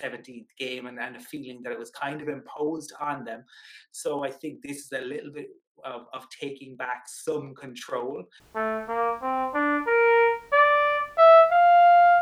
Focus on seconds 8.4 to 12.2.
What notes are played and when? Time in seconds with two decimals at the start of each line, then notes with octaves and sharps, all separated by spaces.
8.55 A3
8.88 A#3
9.22 C4
9.54 D4
9.87 A#4
10.52 D5
11.18 E5
11.51 F5